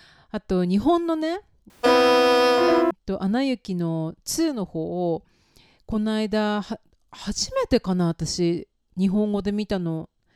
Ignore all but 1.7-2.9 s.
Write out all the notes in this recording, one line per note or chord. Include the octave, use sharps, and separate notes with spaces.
B3 C4 E4
F4
E4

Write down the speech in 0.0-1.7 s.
あと日本のね